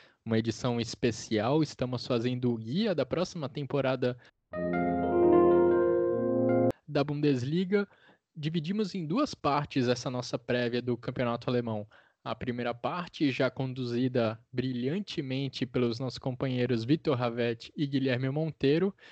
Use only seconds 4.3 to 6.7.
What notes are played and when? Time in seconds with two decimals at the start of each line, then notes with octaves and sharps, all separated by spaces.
4.53 F2 F3 G#3 C4 D#5
4.73 F5
5.03 A#4
5.12 F4
5.22 D#4
5.32 F4
5.51 A#4
5.71 C5
6.10 A#2 G#3 C4
6.49 F5